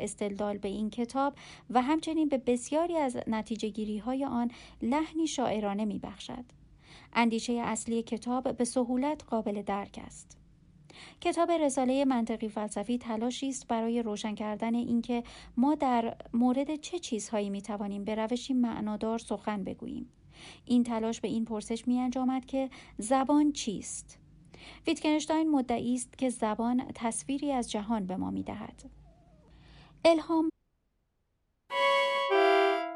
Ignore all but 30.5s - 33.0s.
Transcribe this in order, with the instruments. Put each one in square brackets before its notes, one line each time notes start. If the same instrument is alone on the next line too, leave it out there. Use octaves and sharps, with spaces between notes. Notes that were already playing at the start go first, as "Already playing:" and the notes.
[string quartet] C#5 B5 C#6
[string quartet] E4 F5 [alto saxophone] G4